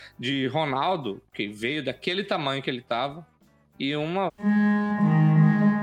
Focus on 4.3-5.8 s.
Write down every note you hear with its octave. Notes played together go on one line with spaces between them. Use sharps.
G#3
D#3
G#3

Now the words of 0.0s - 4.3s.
de Ronaldo, que veio daquele tamanho que ele tava, e uma.